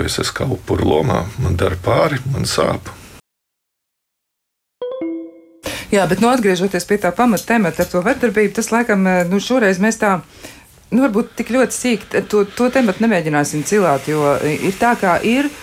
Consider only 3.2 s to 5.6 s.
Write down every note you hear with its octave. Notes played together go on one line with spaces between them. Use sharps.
B4
C5
E4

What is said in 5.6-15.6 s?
Jā, bet nu, atgriežoties pie tā pamata temata ar to vardarbību, tas laikam nu, šoreiz mēs tā Nu, varbūt tik ļoti sīki to, to tematu nemēģināsim cilāt, jo ir tā, kā ir.